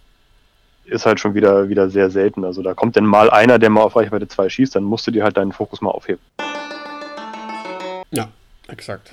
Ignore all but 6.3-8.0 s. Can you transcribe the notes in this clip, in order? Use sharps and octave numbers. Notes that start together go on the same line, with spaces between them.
D4
D4
D5
D4
D5
A3
A3
A4
F#3
F#3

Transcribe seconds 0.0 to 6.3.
ist halt schon wieder, wieder sehr selten. Also da kommt denn mal einer, der mal auf Reichweite 2 schießt, dann musst du dir halt deinen Fokus mal aufheben.